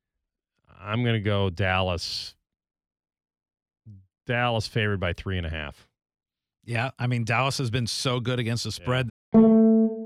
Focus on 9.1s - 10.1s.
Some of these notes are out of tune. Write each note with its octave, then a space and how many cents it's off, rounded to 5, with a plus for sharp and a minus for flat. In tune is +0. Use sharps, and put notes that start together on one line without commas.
A3 +20